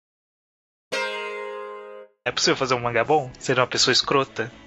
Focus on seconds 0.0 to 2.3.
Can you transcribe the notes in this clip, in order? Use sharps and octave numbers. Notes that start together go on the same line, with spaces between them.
G#3 A#4 C5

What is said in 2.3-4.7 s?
É possível fazer um mangá bom? Ser uma pessoa escrota?